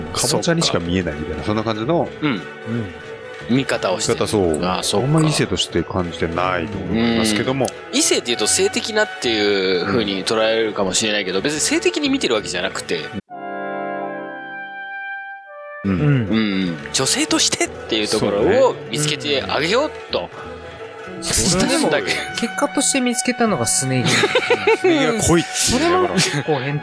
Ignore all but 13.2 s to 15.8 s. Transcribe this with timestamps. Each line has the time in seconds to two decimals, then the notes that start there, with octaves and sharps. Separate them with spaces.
13.30 D3 G3 C4 E4 F5
14.03 G5
15.47 D5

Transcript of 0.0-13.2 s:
かぼちゃにしか見えないみたいな、そんな感じのうん。うん。見方をしてる。見方、そう。ああ、そうあか。んまり異性として感じてないと思いますけども、異性って言うと性的なっていう風に捉えるかもしれないけど、別に性的に見てるわけじゃなくて、うん。